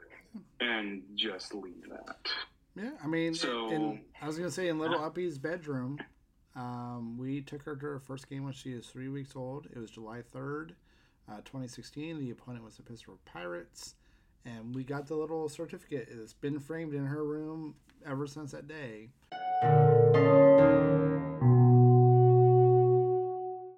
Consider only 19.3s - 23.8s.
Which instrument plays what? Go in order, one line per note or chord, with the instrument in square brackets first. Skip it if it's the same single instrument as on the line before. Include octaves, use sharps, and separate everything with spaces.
[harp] F#5
A#2 D3
C#4 D#5 A5 C6
D#2
[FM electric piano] B2 [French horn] F#4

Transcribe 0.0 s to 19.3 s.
hmm. and just leave that. Yeah, I mean, So- in, I was gonna say in little Uppy's bedroom, um, we took her to her first game when she was three weeks old. It was July third, uh, 2016. The opponent was the Pittsburgh Pirates, and we got the little certificate. It's been framed in her room ever since that day.